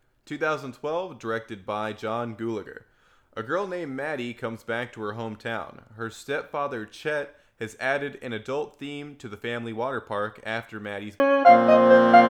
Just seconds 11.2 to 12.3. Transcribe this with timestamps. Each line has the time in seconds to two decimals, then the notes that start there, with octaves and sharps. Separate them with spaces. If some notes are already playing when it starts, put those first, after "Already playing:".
Already playing: C#4
11.45 A#2 F3 C4 F5
11.67 D#5
11.89 C5
12.11 F5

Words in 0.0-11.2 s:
2012, directed by John Gulager. A girl named Maddie comes back to her hometown. Her stepfather, Chet, has added an adult theme to the family water park after Maddie's